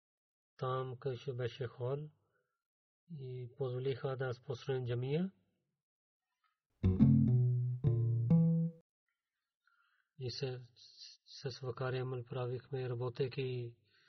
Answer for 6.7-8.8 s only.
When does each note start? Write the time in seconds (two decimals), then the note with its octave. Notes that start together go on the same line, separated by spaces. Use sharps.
6.83 G1 F#2
7.00 G2 C#3 A3 C4
7.28 B2
7.84 A#2 D3
8.30 E3